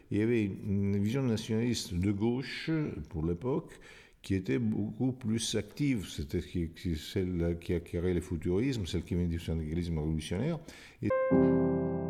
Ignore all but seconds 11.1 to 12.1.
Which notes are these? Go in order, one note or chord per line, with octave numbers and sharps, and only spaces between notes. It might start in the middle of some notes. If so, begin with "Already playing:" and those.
Already playing: C5
F2 C3 E3 G3